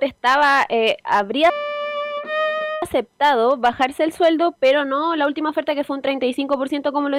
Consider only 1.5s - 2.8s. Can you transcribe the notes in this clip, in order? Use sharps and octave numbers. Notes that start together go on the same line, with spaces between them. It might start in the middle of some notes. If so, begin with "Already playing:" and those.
Already playing: D5
D#5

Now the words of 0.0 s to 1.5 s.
estaba, eh, habría